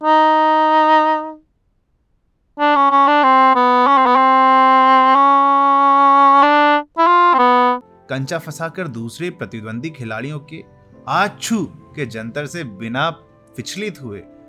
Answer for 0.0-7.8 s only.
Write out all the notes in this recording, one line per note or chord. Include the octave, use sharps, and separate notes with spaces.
D#4
D4
C#4
C#4
D4
C4
B3
C#4
C4
B3
C4
C#4
D4
E4
F4
C4
B3